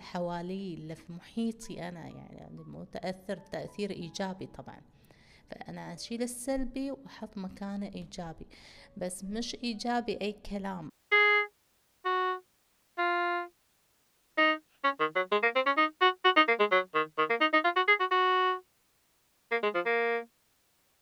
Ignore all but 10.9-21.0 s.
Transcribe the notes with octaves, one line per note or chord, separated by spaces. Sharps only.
G#4
F#4
F4
D#4
C#4
D#3
F#3
G#3
A#3
C4
C#4
D#4
F#4
F#4
D#4
A#3
G#3
F#3
D#3
D#3
A#3
D#4
D#4
F4
F#4
G#4
F#4
F#4
A#3
G#3
F3
A#3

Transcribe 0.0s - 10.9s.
حوالي اللي في محيطي أنا. يعني مو تأثر تأثير إيجابي طبعا. فأنا أشيل السلبي وأحط مكانه إيجابي. بس مش إيجابي أي كلام